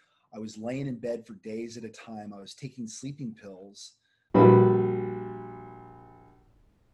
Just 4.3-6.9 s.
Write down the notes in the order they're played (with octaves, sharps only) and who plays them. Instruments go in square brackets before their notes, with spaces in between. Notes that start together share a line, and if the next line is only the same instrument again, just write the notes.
[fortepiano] A#1 G3 F#4 B4 B5